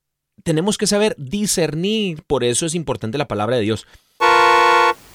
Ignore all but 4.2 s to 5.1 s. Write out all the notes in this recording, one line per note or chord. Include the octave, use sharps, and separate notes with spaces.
F4 A#4 B4 A5 C#6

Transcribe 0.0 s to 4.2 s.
tenemos que saber discernir, por eso es importante la palabra de Dios.